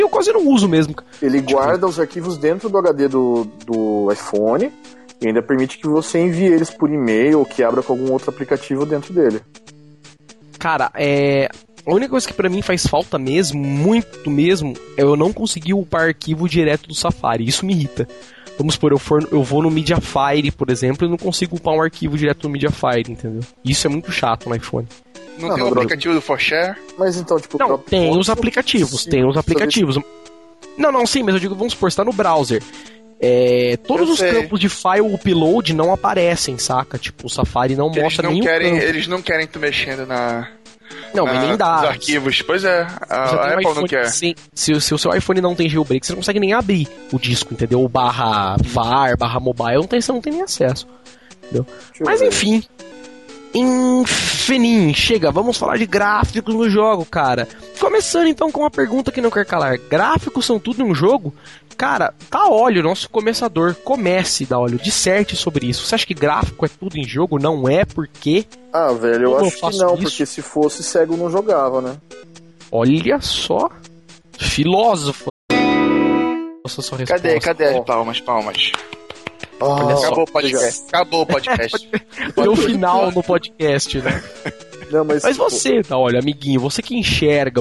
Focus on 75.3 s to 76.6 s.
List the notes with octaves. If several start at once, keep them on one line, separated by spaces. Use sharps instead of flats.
D2 B3 E4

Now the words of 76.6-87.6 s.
essa sua resposta. Cadê, cadê Ó. as palmas, palmas? Ah, Acabou o podcast. Acabou o podcast. Deu final no podcast, né? Não, mas, Mas tipo, você, tá, olha, amiguinho, você que enxerga,